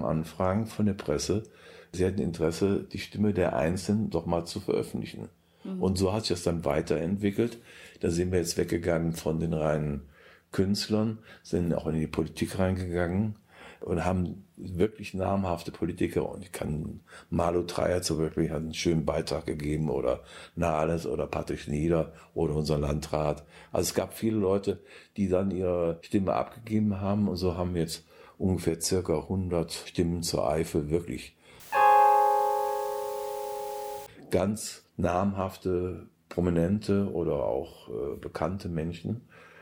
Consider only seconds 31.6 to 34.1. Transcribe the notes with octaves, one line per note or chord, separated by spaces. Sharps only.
G#4 C5 C#5 G#5 A5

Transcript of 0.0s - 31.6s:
Anfragen von der Presse. Sie hatten Interesse, die Stimme der Einzelnen doch mal zu veröffentlichen. Mhm. Und so hat sich das dann weiterentwickelt. Da sind wir jetzt weggegangen von den reinen Künstlern, sind auch in die Politik reingegangen und haben wirklich namhafte Politiker und ich kann Malu Dreyer zum Beispiel hat einen schönen Beitrag gegeben oder Nahles oder Patrick Nieder oder unser Landrat. Also es gab viele Leute, die dann ihre Stimme abgegeben haben und so haben jetzt ungefähr circa 100 Stimmen zur Eifel wirklich